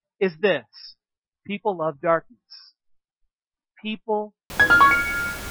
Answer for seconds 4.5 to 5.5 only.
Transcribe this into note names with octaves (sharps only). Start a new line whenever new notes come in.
G#6
F6
C#6
C#7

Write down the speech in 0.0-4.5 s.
is this. People love darkness. People